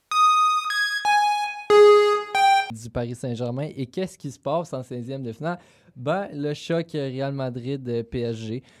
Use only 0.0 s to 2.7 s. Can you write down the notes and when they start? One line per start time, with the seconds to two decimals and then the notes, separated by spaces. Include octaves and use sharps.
0.11 D#6
0.70 G#6
1.05 G#5
1.70 G#4
2.35 G5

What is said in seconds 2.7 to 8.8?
du Paris Saint-Germain. Et qu'est-ce qui se passe en 16e de finale? Ben, le choc euh, Real Madrid-PSG.